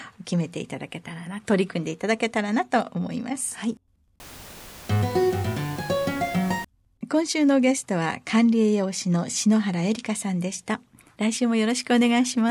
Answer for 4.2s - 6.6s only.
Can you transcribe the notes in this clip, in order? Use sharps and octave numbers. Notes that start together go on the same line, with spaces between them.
G#2
B3
F#4
G2
A2
D3
G#5
C#5
C#4
F5
F#3
A#5